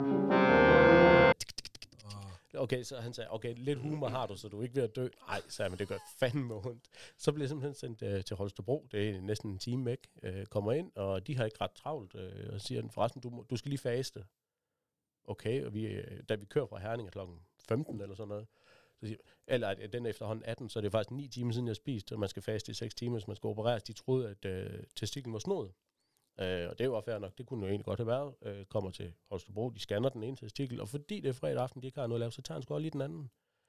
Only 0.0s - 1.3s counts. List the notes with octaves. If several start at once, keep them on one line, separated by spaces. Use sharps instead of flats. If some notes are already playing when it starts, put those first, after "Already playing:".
Already playing: C#3
G3
C3 G3 C4
D#2
C#2
F3
C#2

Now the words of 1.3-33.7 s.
tik, tik, Okay, så han sagde, okay, lidt humor har du, så du er ikke ved at dø. Nej, sagde jeg, men det gør fandme ondt. Så blev jeg simpelthen sendt øh, til Holstebro. Det er næsten en time væk. Øh, kommer ind, og de har ikke ret travlt. Øh, og siger, forresten, du, må, du skal lige faste. Okay, og vi, øh, da vi kører fra Herning kl. 15 eller sådan noget, så siger, eller at den er efterhånden 18, så er det faktisk 9 timer siden, jeg spiste, og man skal faste i 6 timer, hvis man skal opereres. De troede, at øh, testiklen var snodet. Øh, og det var fair nok, det kunne jo egentlig godt have været. Øh, kommer til Holstebro, de scanner den ene testikel, og fordi det er fredag aften, de ikke har noget at lave, så tager han sgu også lige den anden.